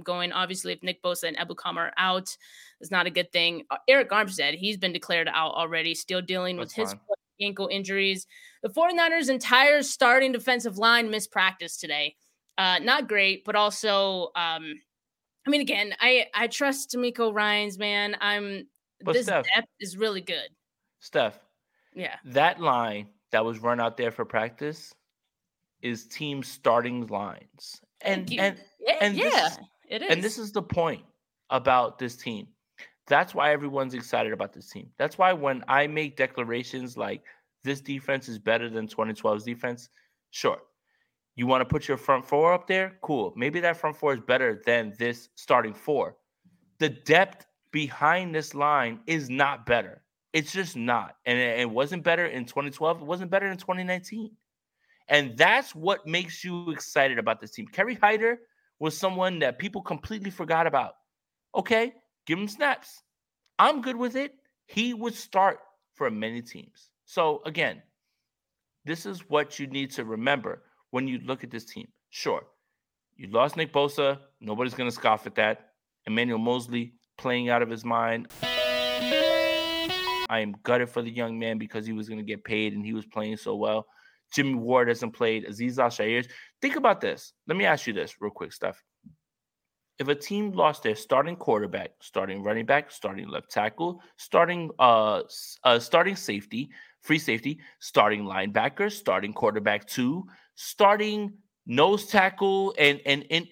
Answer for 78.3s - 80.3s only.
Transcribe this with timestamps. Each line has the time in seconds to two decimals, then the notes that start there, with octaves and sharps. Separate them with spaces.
78.43 B3 E5
78.57 D#5
79.01 B3
79.11 D#4 C#5
79.21 E4 D#5
79.31 E5
79.89 F#4 F#5
80.07 B5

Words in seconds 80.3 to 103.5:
I am gutted for the young man because he was going to get paid and he was playing so well. Jimmy Ward hasn't played. Azeez Al Think about this. Let me ask you this real quick, Steph. If a team lost their starting quarterback, starting running back, starting left tackle, starting uh, uh starting safety, free safety, starting linebacker, starting quarterback two, starting nose tackle, and, and, and